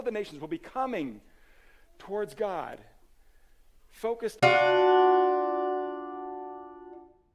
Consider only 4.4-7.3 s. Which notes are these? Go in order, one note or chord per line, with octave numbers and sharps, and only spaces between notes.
D4 F4 F#4